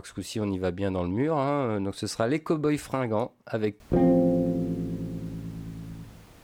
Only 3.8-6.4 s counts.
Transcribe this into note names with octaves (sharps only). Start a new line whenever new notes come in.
A1 F3 A3 C4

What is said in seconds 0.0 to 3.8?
que ce coup-ci on y va bien dans le mur. Hein. Donc ce sera les cowboys fringants avec